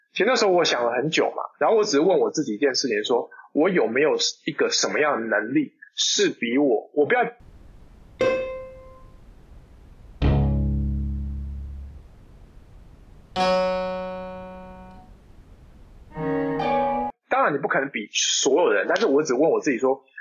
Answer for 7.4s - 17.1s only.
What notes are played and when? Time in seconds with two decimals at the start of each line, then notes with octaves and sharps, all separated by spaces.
8.21 C5
10.22 C#2 G#2
13.36 F#3 C#5
16.13 D#3 C#4
16.59 B3 C#5 D5 G5 G#5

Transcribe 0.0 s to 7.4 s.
其实那时候我想了很久嘛，然后我只是问我自己一件事情，说我有没有一个什么样的能力是比我，我不要。